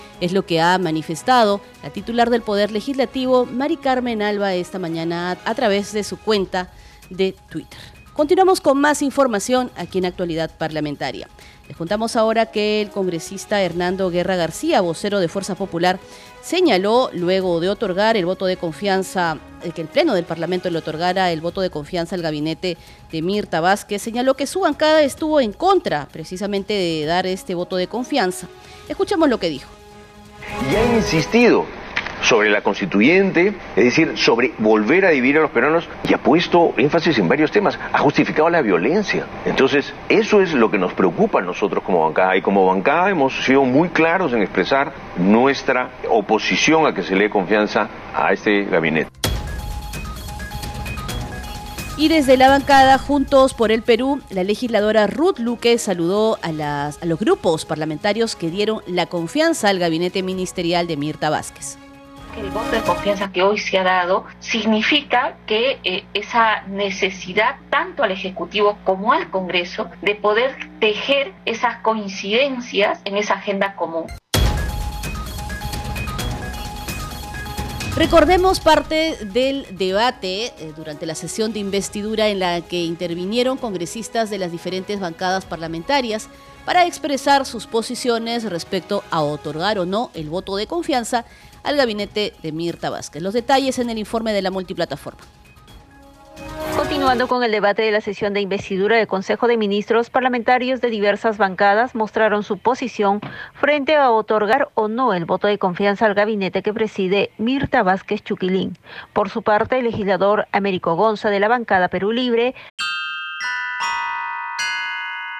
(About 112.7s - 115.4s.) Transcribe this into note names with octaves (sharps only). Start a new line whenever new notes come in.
D#6 F6 G6 E7 F7 G7
B5 F#6 A6 B6
A#5 B5 C#6 D#6 B6 D#7
F#6 G#6 C7 D#7 F7 F#7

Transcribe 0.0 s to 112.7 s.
Es lo que ha manifestado la titular del Poder Legislativo, Mari Carmen Alba, esta mañana a través de su cuenta de Twitter. Continuamos con más información aquí en Actualidad Parlamentaria. Les contamos ahora que el congresista Hernando Guerra García, vocero de Fuerza Popular, señaló, luego de otorgar el voto de confianza, que el Pleno del Parlamento le otorgara el voto de confianza al gabinete de Mirta Vázquez, señaló que su bancada estuvo en contra precisamente de dar este voto de confianza. Escuchemos lo que dijo. Y ha insistido sobre la constituyente, es decir, sobre volver a dividir a los peruanos y ha puesto énfasis en varios temas, ha justificado la violencia. Entonces, eso es lo que nos preocupa a nosotros como bancada y como bancada hemos sido muy claros en expresar nuestra oposición a que se le dé confianza a este gabinete. Y desde la bancada Juntos por el Perú, la legisladora Ruth Luque saludó a, a los grupos parlamentarios que dieron la confianza al gabinete ministerial de Mirta Vázquez el voto de confianza que hoy se ha dado significa que eh, esa necesidad tanto al Ejecutivo como al Congreso de poder tejer esas coincidencias en esa agenda común. Recordemos parte del debate eh, durante la sesión de investidura en la que intervinieron congresistas de las diferentes bancadas parlamentarias para expresar sus posiciones respecto a otorgar o no el voto de confianza al gabinete de Mirta Vázquez. Los detalles en el informe de la multiplataforma. Continuando con el debate de la sesión de investidura del Consejo de Ministros, parlamentarios de diversas bancadas mostraron su posición frente a otorgar o no el voto de confianza al gabinete que preside Mirta Vázquez Chuquilín. Por su parte, el legislador Américo Gonza de la bancada Perú Libre